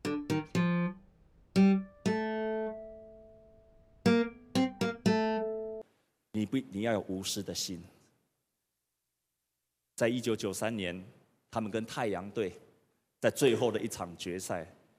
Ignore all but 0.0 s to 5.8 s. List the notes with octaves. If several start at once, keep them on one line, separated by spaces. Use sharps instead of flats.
D3
D#3
F3
G3
A3
A#3
C4
A#3
A3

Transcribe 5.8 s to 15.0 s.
你不你要有无私的心。在一九九三年，他们跟太阳队在最后的一场决赛，